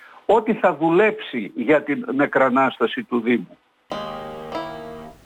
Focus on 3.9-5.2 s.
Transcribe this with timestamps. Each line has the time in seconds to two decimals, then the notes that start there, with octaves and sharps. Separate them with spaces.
3.92 D#2 G#3
4.52 A#3 E4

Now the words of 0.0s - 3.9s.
ότι θα δουλέψει για την νεκρανάσταση του Δήμου.